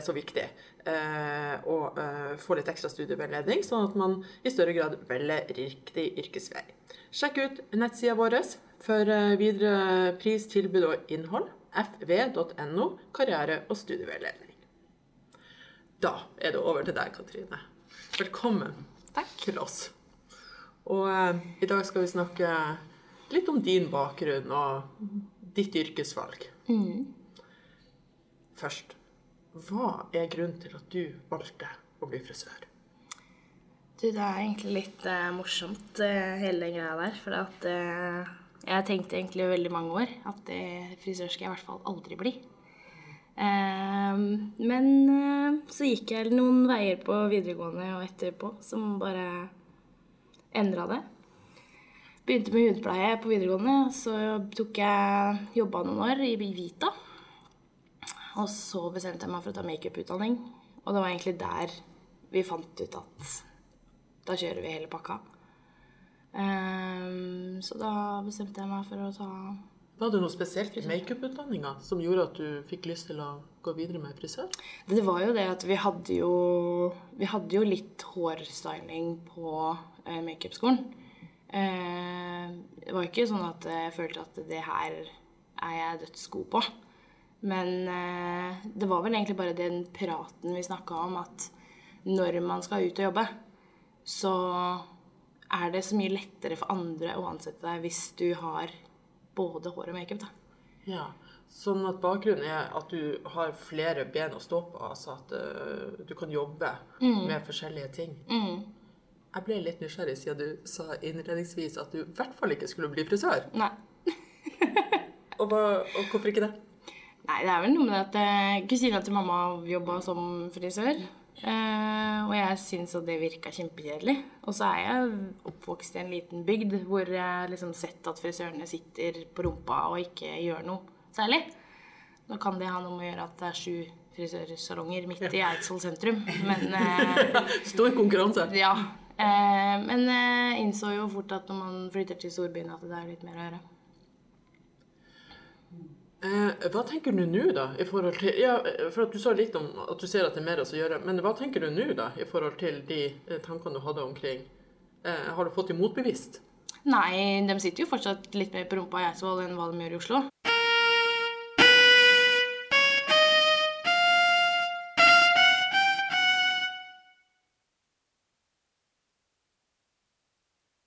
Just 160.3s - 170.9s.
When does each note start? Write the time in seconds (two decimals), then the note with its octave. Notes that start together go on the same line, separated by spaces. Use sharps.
160.45 A#4
161.58 B4
162.71 C#5
163.09 D#5
163.85 F5
164.97 F5
165.36 F#5
165.73 G5
166.10 F#5